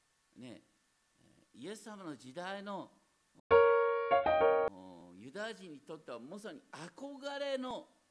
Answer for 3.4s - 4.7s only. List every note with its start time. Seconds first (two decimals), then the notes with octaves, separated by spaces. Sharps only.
3.51 A#4 C#5
4.11 C#5 F5
4.26 D#5 G5
4.40 A#4 C#5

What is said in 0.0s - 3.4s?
ねイエス様の時代の